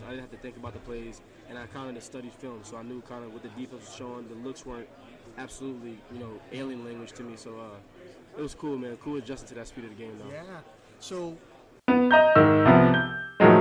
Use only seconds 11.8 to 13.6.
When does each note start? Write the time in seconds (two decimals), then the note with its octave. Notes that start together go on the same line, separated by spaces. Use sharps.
11.88 B3
12.11 D#5 A#5 G6
12.35 G#2 D#3 E6
12.65 C2 F3 B3
12.94 G6
13.40 A2 D#3 F3 F#3 G#3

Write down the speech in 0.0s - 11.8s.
I didn't have to think about the plays, and I kind of studied film, so I knew kind of what the defense was showing. The looks weren't absolutely, you know, alien language to me. So uh, it was cool, man. Cool adjusting to that speed of the game, though. Yeah. So